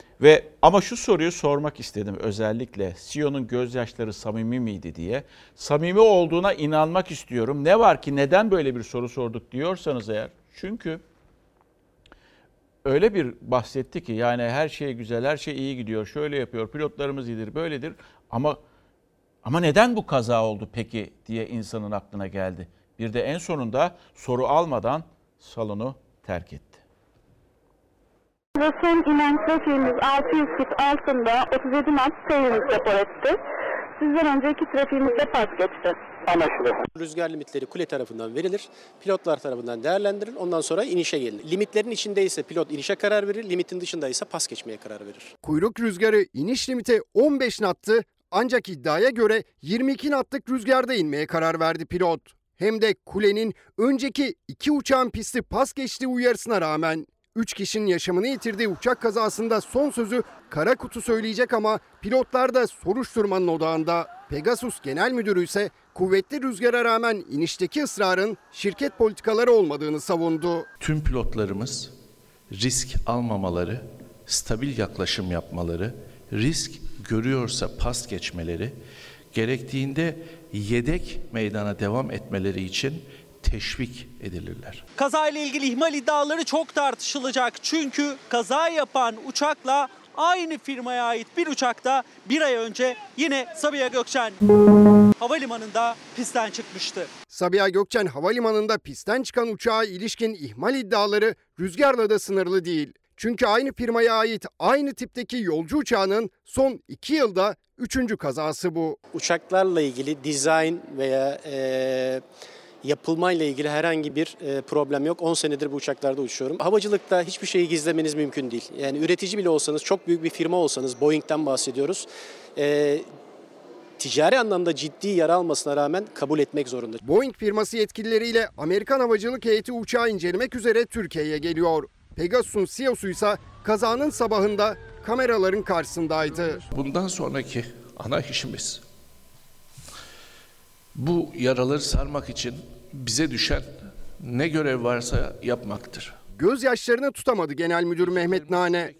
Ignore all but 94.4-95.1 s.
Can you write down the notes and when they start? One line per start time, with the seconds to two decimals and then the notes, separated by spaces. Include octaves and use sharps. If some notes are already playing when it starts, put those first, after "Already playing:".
Already playing: G#3
94.49 G#4
94.67 G#3
94.85 G#3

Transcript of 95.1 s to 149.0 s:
Havalimanı'nda pistten çıkmıştı. Sabiha Gökçen Havalimanı'nda pistten çıkan uçağa ilişkin ihmal iddiaları rüzgarla da sınırlı değil. Çünkü aynı firmaya ait aynı tipteki yolcu uçağının son iki yılda üçüncü kazası bu. Uçaklarla ilgili dizayn veya e, yapılmayla ilgili herhangi bir e, problem yok. 10 senedir bu uçaklarda uçuyorum. Havacılıkta hiçbir şeyi gizlemeniz mümkün değil. Yani üretici bile olsanız, çok büyük bir firma olsanız, Boeing'den bahsediyoruz. E, ticari anlamda ciddi yara almasına rağmen kabul etmek zorunda. Boeing firması yetkilileriyle Amerikan havacılık heyeti uçağı incelemek üzere Türkiye'ye geliyor. Pegasus'un CEO'su ise kazanın sabahında kameraların karşısındaydı. Bundan sonraki ana işimiz bu yaraları sarmak için bize düşen ne görev varsa yapmaktır. Gözyaşlarını tutamadı Genel Müdür Mehmet Nane.